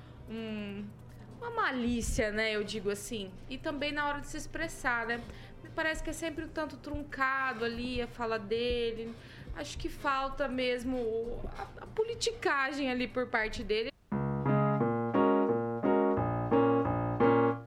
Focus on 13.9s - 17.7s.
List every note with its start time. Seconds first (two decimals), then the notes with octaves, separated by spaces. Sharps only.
14.12 C#2
14.46 C#3 G#3
14.80 A#2
15.14 G#3 C#4 F#4 A#4
15.49 A#2
15.83 G#3 C#4 F#4 A#4
16.17 A#1
16.51 A#2 A#3 C#4
16.85 A#1
17.20 A#2 A#3 C#4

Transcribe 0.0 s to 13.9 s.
um- uma malícia, né, eu digo assim, e também na hora de se expressar, né? Me parece que é sempre um tanto truncado ali a fala dele. Acho que falta mesmo a, a politicagem ali por parte dele.